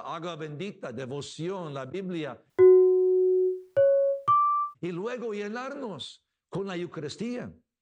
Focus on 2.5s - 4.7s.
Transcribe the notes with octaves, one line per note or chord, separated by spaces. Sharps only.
F#4
C#5
D6